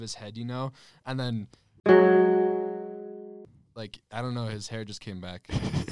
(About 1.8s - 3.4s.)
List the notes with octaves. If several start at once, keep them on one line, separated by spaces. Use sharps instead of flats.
F#3 G#3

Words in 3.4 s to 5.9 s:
like I don't know, his hair just came back.